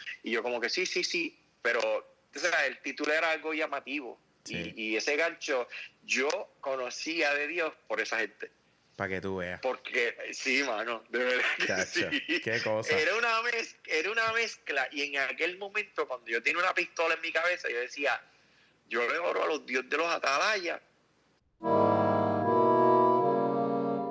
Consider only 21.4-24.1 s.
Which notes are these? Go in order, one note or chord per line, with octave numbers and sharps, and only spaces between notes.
G#2 D#3 G3 A#3 E4
B2 A#3 E4
C#3 G3 A#3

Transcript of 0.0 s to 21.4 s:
y yo como que sí, sí, sí, pero o sea, el título era algo llamativo. Y, y ese gancho, yo conocía de Dios por esa gente. Para que tú veas. Porque, sí, mano, de verdad que Chacho, sí. qué cosa. Era una, mez- era una mezcla. Y en aquel momento, cuando yo tenía una pistola en mi cabeza, yo decía, yo le oro a los dioses de los atalayas,